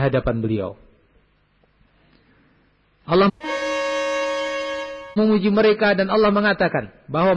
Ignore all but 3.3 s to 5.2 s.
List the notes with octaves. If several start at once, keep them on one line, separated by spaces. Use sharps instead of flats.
D#4 C#5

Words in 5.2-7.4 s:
memuji mereka dan Allah mengatakan bahwa